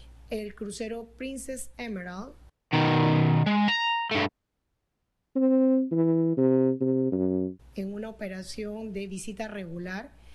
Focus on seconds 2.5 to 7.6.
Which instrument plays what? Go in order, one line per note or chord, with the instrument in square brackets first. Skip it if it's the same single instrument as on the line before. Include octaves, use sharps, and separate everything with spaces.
[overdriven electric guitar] B2 D#3
G#3
A#5
G2 A3
[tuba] C4
E3
C3
C3
F#2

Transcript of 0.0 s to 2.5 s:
el crucero Princess Emerald